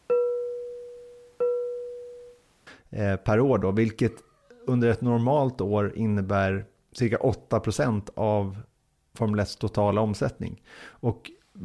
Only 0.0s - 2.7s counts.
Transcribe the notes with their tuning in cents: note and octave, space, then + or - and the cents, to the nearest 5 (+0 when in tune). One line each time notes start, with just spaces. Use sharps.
B4 -30
B4 -25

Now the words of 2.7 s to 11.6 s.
eh, per år då. Vilket under ett normalt år innebär cirka 8% av Formel 1 totala omsättning. Och